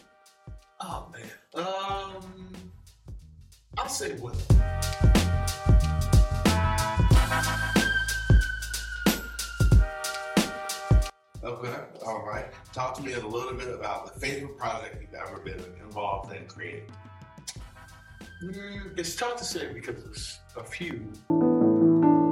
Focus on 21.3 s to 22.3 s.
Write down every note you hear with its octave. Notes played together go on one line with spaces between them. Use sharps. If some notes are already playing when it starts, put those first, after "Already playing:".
Already playing: A2 E3 D4
B3
A2
E3
D4